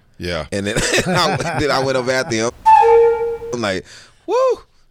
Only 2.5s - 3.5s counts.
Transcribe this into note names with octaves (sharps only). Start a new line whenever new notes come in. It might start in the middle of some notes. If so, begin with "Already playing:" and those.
A5
G#5
A#4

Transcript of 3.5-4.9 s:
I'm like, woo!